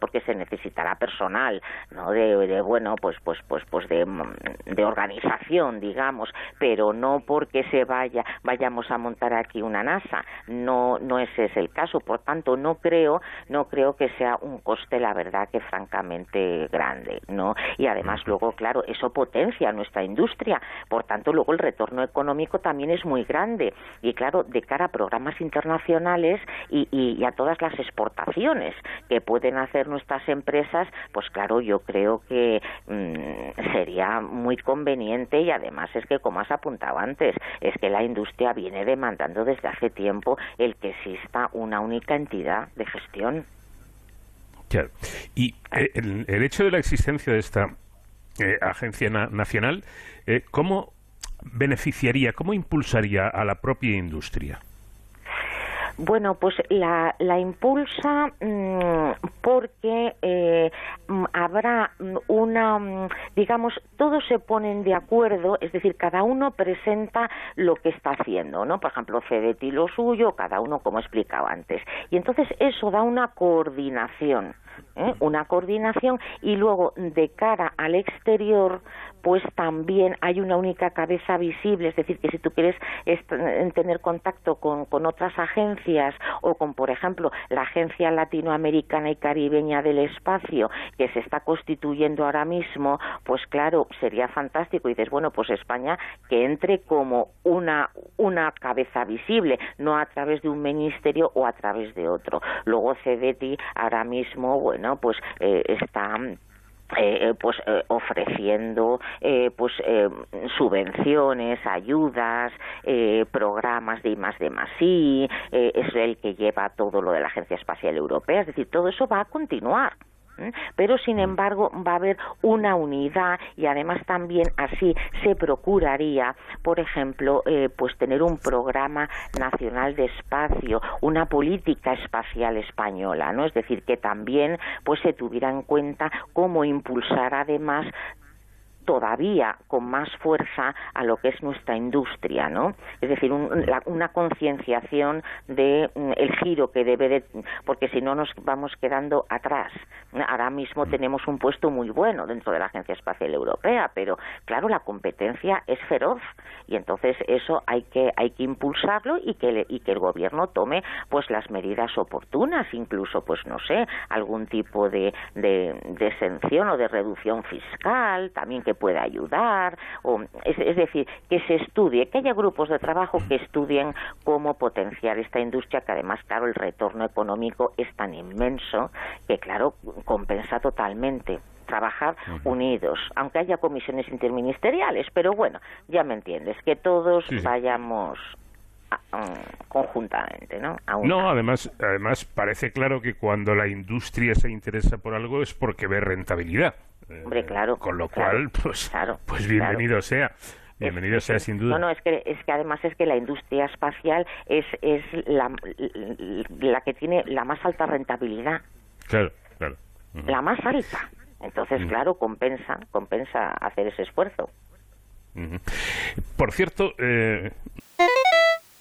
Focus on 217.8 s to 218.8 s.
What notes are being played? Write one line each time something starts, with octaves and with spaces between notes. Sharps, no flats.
F4
B4
C5
F#5
E5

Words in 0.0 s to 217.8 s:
porque se necesitará personal, ¿no? De, bueno, pues pues pues pues de, organización, digamos, pero no porque se vaya vayamos a montar aquí una NASA, no no ese es el caso, por tanto no creo no creo que sea un coste la verdad que francamente grande, ¿no? Y además luego claro, eso potencia nuestra industria, por tanto luego el retorno económico también es muy grande y claro, de cara a programas internacionales y, y a todas las exportaciones que pueden hacer nuestras empresas pues claro, yo creo que mm, sería muy conveniente y además es que, como has apuntado antes, es que la industria viene demandando desde hace tiempo el que exista una única entidad de gestión. Claro. Y eh, el, hecho de la existencia de esta eh, agencia nacional, eh, ¿cómo beneficiaría, cómo impulsaría a la propia industria? Bueno, pues la, la impulsa mm, porque eh, mm, habrá una, mm, digamos, todos se ponen de acuerdo, es decir, cada uno presenta lo que está haciendo, ¿no? Por ejemplo, Cedeti lo suyo, cada uno como he explicado antes. Y entonces eso da una coordinación. ¿Eh? una coordinación y luego de cara al exterior pues también hay una única cabeza visible, es decir, que si tú quieres tener contacto con, con, otras agencias o con, por ejemplo, la Agencia Latinoamericana y Caribeña del Espacio, que se está constituyendo ahora mismo, pues claro, sería fantástico. Y dices, bueno, pues España que entre como una, una cabeza visible, no a través de un ministerio o a través de otro. Luego CEDETI ahora mismo, bueno, pues eh, está eh, pues eh, ofreciendo eh, pues subvenciones, ayudas, programas de más de más es el que lleva todo lo de la Agencia Espacial Europea, es decir, todo eso va a continuar. Pero sin embargo va a haber una unidad y además también así se procuraría, por ejemplo, eh, pues tener un programa nacional de espacio, una política espacial española, ¿no? Es decir, que también pues se tuviera en cuenta cómo impulsar además todavía con más fuerza a lo que es nuestra industria, ¿no? Es decir, una concienciación de mm, el giro que debe de, porque si no nos vamos quedando atrás. Ahora mismo mm. tenemos un puesto muy bueno dentro de la Agencia Espacial Europea, pero claro, la competencia es feroz y entonces eso hay que hay que impulsarlo y que y que el gobierno tome pues las medidas oportunas, incluso pues no sé, algún tipo de, de, de exención o de reducción fiscal, también que pueda ayudar, o, es, decir, que se estudie, que haya grupos de trabajo que estudien cómo potenciar esta industria, que además, claro, el retorno económico es tan inmenso que, claro, compensa totalmente trabajar unidos, aunque haya comisiones interministeriales, pero bueno, ya me entiendes, que todos vayamos conjuntamente, ¿no? no, además, además parece claro que cuando la industria se interesa por algo es porque ve rentabilidad. Hombre, claro. Con lo cual, pues, pues bienvenido sea. Bienvenido sea, sin duda. No, no, es que, es que además es que la industria espacial es, es la, la que tiene la más alta rentabilidad. Claro, claro. La más alta. Entonces, claro, compensa, compensa hacer ese esfuerzo. Por cierto, eh,